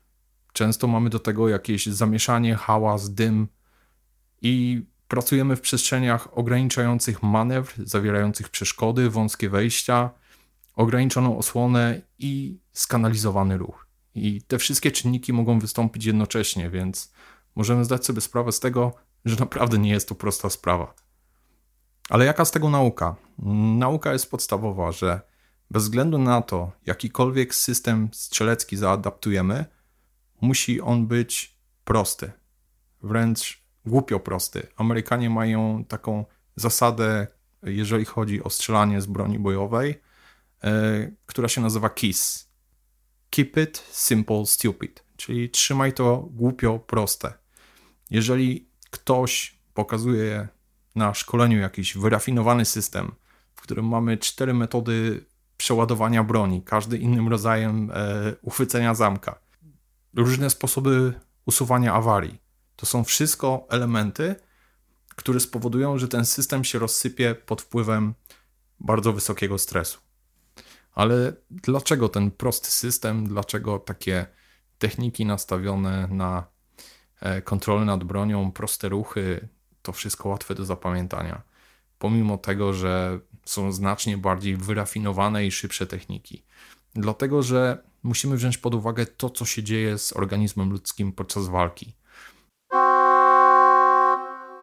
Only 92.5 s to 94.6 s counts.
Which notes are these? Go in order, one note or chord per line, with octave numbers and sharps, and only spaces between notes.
C4 F#4 C5